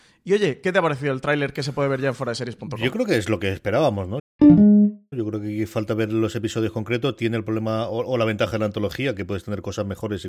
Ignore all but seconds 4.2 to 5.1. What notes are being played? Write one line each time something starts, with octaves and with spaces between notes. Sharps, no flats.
D4
F3
G#3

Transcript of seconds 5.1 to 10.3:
Yo creo que falta ver los episodios concretos. Tiene el problema o, la ventaja de la antología, que puedes tener cosas mejores y